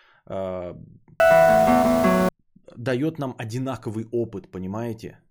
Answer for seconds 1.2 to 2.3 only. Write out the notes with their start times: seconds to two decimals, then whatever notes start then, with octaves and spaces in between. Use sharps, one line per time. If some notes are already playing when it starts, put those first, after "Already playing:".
Already playing: E5 F#5
1.30 E3
1.48 A2
1.67 E2
1.85 E2
2.04 F#3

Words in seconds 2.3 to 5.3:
дает нам одинаковый опыт, понимаете?